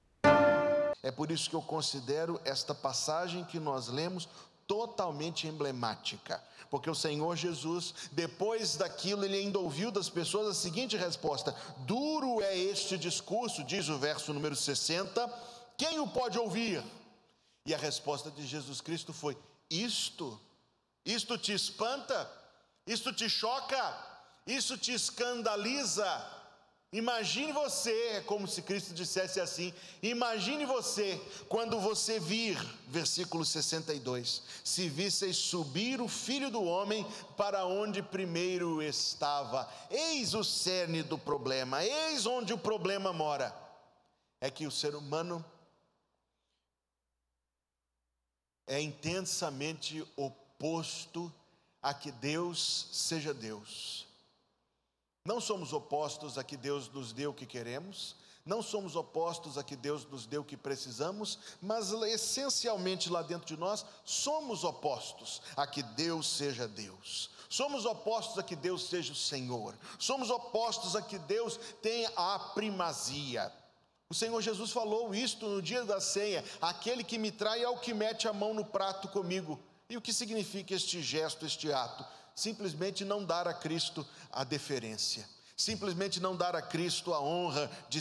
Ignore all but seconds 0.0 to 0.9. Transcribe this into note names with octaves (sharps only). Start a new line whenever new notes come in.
D4 F4